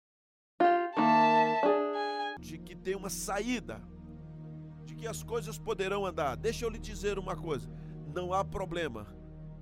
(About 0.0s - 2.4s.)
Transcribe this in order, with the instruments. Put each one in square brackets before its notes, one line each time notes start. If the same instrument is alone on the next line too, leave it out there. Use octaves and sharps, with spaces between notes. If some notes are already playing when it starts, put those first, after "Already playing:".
[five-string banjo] F4 G4
[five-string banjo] D#3 A#3 [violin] E5 A5
[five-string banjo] D4 G#4
[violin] G#5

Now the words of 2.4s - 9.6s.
de que tem uma saída, de que as coisas poderão andar. Deixa eu lhe dizer uma coisa: não há problema